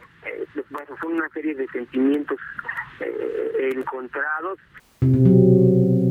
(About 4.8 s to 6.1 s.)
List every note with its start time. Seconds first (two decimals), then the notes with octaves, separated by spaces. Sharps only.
5.02 C3
5.14 B2
5.25 F#3